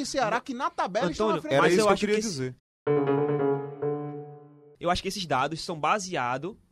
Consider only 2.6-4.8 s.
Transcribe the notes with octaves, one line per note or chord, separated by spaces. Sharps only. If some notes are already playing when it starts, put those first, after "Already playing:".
D3
C#3
C#3
D3
D3
C#3
D3